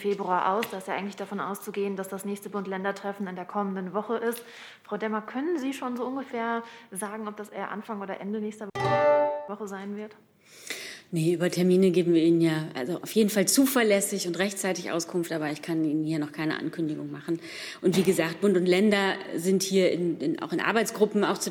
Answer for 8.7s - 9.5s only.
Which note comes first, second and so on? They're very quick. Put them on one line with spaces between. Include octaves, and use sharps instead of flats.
G4 A4 D4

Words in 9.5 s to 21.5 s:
Woche sein wird? Nee, über Termine geben wir Ihnen ja also auf jeden Fall zuverlässig und rechtzeitig Auskunft, aber ich kann Ihnen hier noch keine Ankündigung machen. Und wie gesagt, Bund und Länder sind hier in, in, auch in Arbeitsgruppen, auch zu